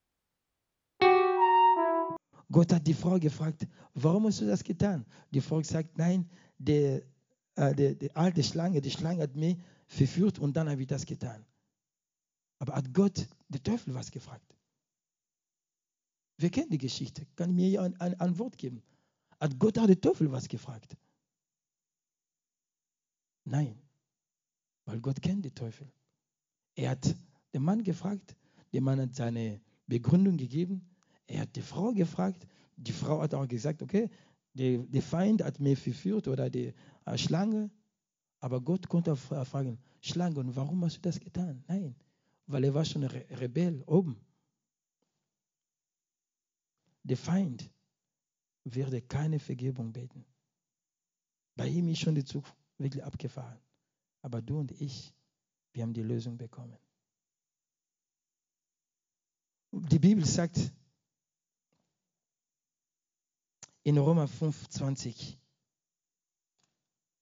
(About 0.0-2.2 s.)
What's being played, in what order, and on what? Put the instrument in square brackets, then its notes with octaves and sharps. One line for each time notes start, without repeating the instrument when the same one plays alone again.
[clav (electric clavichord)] F#4 [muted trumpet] G4
[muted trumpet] A#5
E4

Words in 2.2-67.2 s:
Gott hat die Frau gefragt, warum hast du das getan? Die Frau sagt, nein, der, äh, der, der alte Schlange, die Schlange hat mich verführt und dann habe ich das getan. Aber hat Gott der Teufel was gefragt? Wer kennt die Geschichte? Kann mir ja eine ein Antwort geben? Hat Gott auch den Teufel was gefragt? Nein, weil Gott kennt den Teufel. Er hat den Mann gefragt, der Mann hat seine Begründung gegeben. Er hat die Frau gefragt. Die Frau hat auch gesagt, okay, der, der Feind hat mich verführt oder die äh, Schlange. Aber Gott konnte fragen, Schlange, und warum hast du das getan? Nein, weil er war schon ein Rebell oben. Der Feind werde keine Vergebung beten. Bei ihm ist schon die Zug wirklich abgefahren. Aber du und ich, wir haben die Lösung bekommen. Die Bibel sagt in Römer 5, 20,